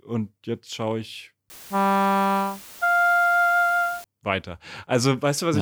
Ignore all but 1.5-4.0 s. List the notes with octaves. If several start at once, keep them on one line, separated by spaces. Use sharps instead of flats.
G3
F5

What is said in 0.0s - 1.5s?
Und jetzt schaue ich